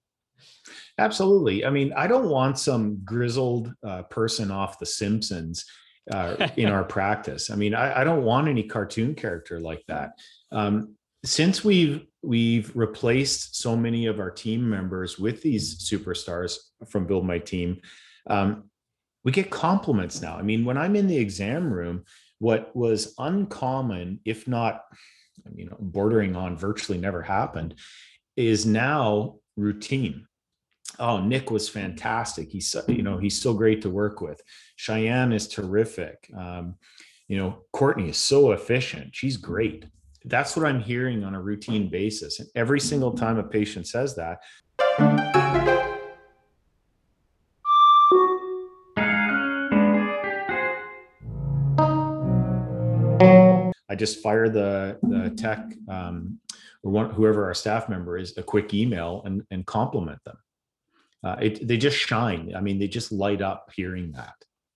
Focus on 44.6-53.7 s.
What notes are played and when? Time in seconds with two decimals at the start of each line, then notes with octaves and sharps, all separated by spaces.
44.79 C5 D5 F5
44.98 D3 A3 D4
45.18 G5
45.34 C#3 F#4 G#5 E6 D7
45.53 A1 F4 E5
45.66 G#4 C5 G5
47.65 D6
48.12 F#4
48.97 G#3 D#4 G#4 F5 F#5
49.29 C#4 F6 F#6
49.72 G#3 B3 D4
49.94 G#4 D5
50.24 G4
50.49 F#4 G#4 C5
51.25 A1 C#3
51.78 D#4
52.19 B1 C3 F#3
52.63 A#2 D#3 F3
53.20 F#3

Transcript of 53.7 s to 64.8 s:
I just fire the the tech um, or one, whoever our staff member is a quick email and and compliment them. Uh, it, they just shine. I mean, they just light up hearing that.